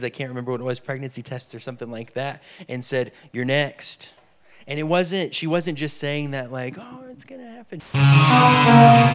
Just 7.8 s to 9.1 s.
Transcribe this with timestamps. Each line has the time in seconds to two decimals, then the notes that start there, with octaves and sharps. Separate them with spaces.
7.95 C#3
8.12 D#3
8.30 D3 B3
8.47 D3
8.65 C#3 A#3
8.83 B2
8.94 B2